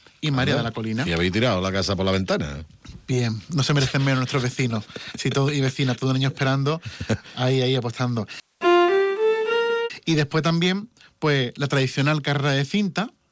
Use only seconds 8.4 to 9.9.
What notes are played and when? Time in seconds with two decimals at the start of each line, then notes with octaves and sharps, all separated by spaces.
8.62 F4
8.91 G4
9.20 A4
9.49 A#4